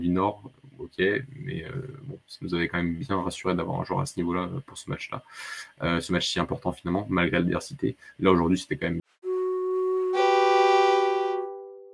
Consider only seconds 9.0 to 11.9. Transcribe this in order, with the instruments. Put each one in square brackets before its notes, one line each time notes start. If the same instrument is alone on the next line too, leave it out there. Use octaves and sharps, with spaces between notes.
[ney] F#4
[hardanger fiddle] G4 B4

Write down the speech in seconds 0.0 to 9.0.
du Nord. Ok, mais euh, bon, ça nous avait quand même bien rassuré d'avoir un joueur à ce niveau-là pour ce match-là. Euh, ce match si important finalement, malgré l'adversité. Là aujourd'hui, c'était quand même